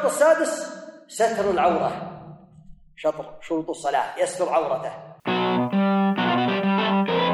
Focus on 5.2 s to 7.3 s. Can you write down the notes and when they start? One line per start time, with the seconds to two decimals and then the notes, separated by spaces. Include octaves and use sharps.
5.27 B2 F#3 F#4
5.73 G3
6.18 B2 F#3 F#4
6.28 F4
6.38 F#4
6.48 G3 G4
6.63 G3
6.78 A3 A4
7.08 F2 A#4
7.17 B4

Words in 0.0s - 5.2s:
السادس ستر العورة. شطر شروط الصلاة يستر عورته.